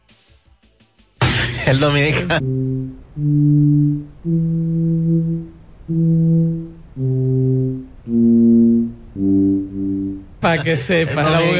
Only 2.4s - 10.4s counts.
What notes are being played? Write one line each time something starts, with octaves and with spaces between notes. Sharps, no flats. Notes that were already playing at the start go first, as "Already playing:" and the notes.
Already playing: C3
D3
E3
E3
C3
A#2
G2
G2